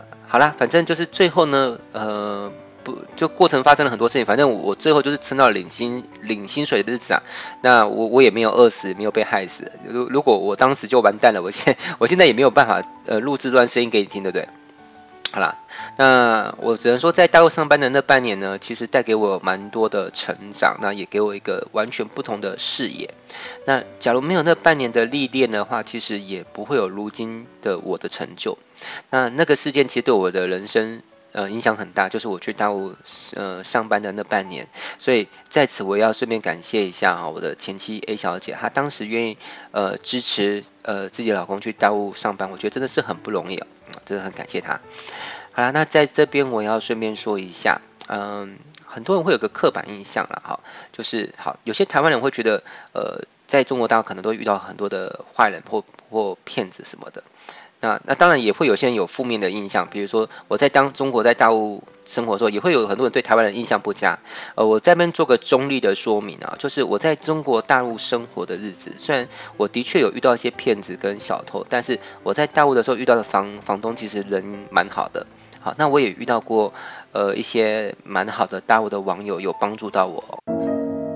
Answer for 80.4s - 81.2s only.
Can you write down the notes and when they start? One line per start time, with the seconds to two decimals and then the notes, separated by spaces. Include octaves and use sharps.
80.47 E3 A#3 C#4 E5
80.67 D#5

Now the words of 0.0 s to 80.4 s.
好啦，反正就是最后呢，呃，不，就过程发生了很多事情。反正我，最后就是撑到领薪领薪水的日子啊。那我我也没有饿死，没有被害死。如如果我当时就完蛋了，我现我现在也没有办法呃录制这段声音给你听，对不对？好啦，那我只能说，在大陆上班的那半年呢，其实带给我蛮多的成长，那也给我一个完全不同的视野。那假如没有那半年的历练的话，其实也不会有如今的我的成就。那那个事件其实对我的人生呃影响很大，就是我去大陆呃上班的那半年。所以在此我要顺便感谢一下哈，我的前妻 A 小姐，她当时愿意 呃支持呃自己老公去大陆上班，我觉得真的是很不容易啊。真的很感谢她。好了，那在这边我要顺便说一下，嗯，很多人会有个刻板印象了哈，就是好，有些台湾人会觉得，呃，在中国大陆可能都遇到很多的坏人或或骗子什么的。那那当然也会有些人有负面的印象，比如说我在当中国在大陆生活的时候，也会有很多人对台湾人印象不佳。呃，我在这边做个中立的说明啊，就是我在中国大陆生活的日子，虽然我的确有遇到一些骗子跟小偷，但是我在大陆的时候遇到的房房东其实人蛮好的。好，那我也遇到过呃一些蛮好的大陆的网友有帮助到我